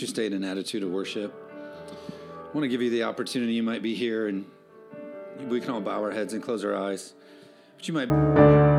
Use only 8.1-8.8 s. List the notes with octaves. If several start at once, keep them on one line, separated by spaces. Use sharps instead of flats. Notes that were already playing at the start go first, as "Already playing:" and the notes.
Already playing: D2 D3 D#4
D2 D3 D4 D5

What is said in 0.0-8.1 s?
you stay in an attitude of worship? I want to give you the opportunity. You might be here, and we can all bow our heads and close our eyes. But you might